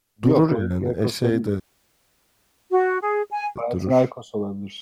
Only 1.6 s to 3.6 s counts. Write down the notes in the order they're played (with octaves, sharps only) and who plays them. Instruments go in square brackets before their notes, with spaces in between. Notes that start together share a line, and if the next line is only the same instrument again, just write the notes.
[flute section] F#4
G#4
G#5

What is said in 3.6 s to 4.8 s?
Panathinaikos olabilir.